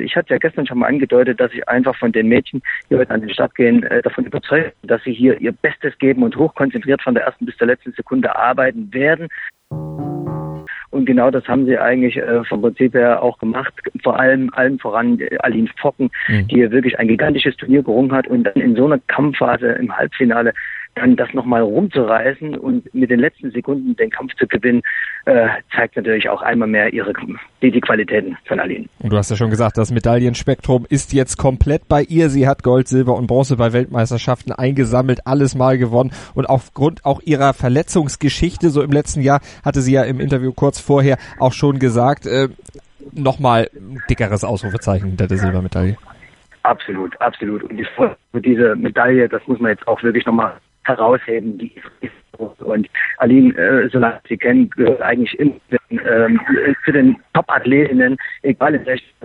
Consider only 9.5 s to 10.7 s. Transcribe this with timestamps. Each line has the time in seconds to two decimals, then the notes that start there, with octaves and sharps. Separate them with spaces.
9.71 D#2
9.98 D3 F3
10.27 D#2